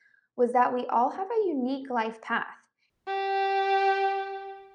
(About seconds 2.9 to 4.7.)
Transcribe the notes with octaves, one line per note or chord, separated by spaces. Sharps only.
G4